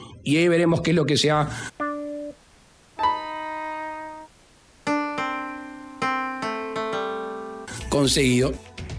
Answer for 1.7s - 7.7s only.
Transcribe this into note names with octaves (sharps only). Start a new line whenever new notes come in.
D4
D#4 A5 B5
D4
C4
C4
A3
A3
G3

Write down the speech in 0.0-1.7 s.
y ahí veremos qué es lo que se ha